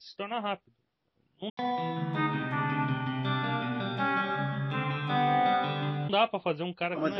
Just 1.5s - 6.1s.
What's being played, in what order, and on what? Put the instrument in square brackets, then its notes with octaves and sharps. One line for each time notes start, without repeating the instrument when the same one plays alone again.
[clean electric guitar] B3
E3
D2
[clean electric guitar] G#3 [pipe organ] D#4
[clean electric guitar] C3
[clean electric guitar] D2 [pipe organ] D4
[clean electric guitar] C3
C3
C3
[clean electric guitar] G3 [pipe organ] D4
[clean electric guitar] A#3
B2
G3
[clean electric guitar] G3 [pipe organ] C#4
[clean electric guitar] G3
C#2
C#2
[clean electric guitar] D3 [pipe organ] C4
[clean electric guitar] D3
[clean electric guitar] G3 [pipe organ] B3
[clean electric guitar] C4
G3
D3
D3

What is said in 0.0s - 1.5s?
se tornar rápido. Não